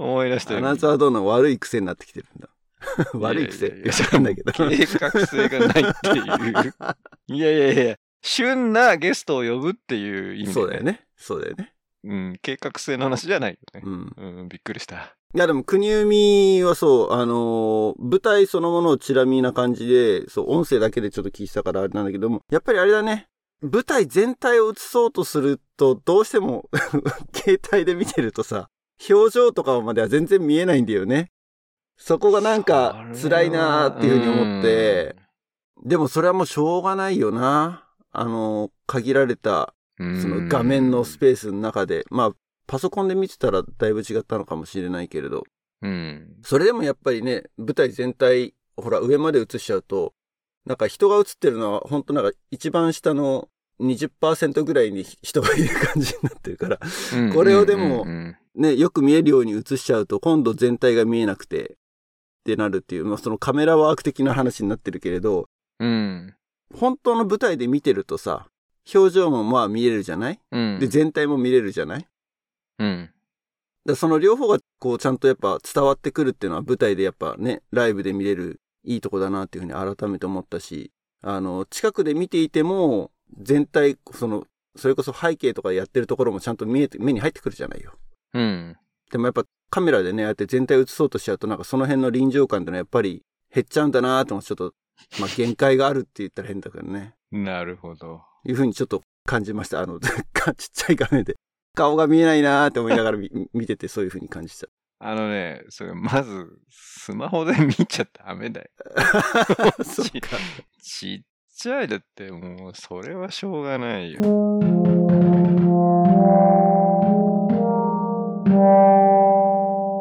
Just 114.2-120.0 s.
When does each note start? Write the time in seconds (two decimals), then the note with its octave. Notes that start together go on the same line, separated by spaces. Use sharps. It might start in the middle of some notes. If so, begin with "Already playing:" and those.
Already playing: G#3
114.61 F3
114.85 F3
115.09 F3
115.21 F3
115.33 F3
115.45 F3
115.57 F3
116.05 G3
117.02 G#3
117.50 A#3
118.46 G3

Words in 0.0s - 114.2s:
思い出したように。アナザードの悪い癖になってきてるんだ？悪い癖いやいやいやわかんないけど。計画性がないっていう。いやいやいや、旬なゲストを呼ぶっていう意味で、そうだよ。ね。そうだよね。うん、計画性の話じゃないよねう。ん。うん、びっくりした。いやでも国海はそう、あのー舞台そのものをチラ見な感じで、そう、音声だけでちょっと聞いてたからあれなんだけども、やっぱりあれだね。舞台全体を映そうとすると、どうしても、携帯で見てるとさ、表情とかまでは全然見えないんだよね。そこがなんか辛いなーっていうふうに思って、でもそれはもうしょうがないよな。あの、限られた、うん、その画面のスペースの中で、まあ、パソコンで見てたらだいぶ違ったのかもしれないけれど、うん。それでもやっぱりね、舞台全体、ほら、上まで映しちゃうと、なんか人が映ってるのは、本当なんか一番下の 20%ぐらいに人がいる感じになってるから、うんこれをでもね、よく見えるように映しちゃうと、今度全体が見えなくて、ってなるっていう、まあそのカメラワーク的な話になってるけれど、うん。本当の舞台で見てるとさ、表情もまあ見えるじゃない？うん。で、全体も見れるじゃない？うん。だその両方がこうちゃんとやっぱ伝わってくるっていうのは舞台でやっぱね、ライブで見れるいいとこだなっていうふうに改めて思ったし、あの、近くで見ていても、全体、その、それこそ背景とかやってるところもちゃんと見えて、目に入ってくるじゃないよ。うん。でもやっぱカメラでね、ああやって全体映そうとしちゃうと、なんかその辺の臨場感ってのはやっぱり減っちゃうんだなと思って、ちょっと、まあ限界があるって言ったら変だけどね。なるほど。いうふうにちょっと感じました。あの、 ちっちゃい画面で。顔が見えないなーって思いながら見てて、そういうふうに感じちゃう。あのね、それ、まず、スマホで見ちゃダメだよ。そっか。ちっちゃいだってもう、それはしょうがないよね。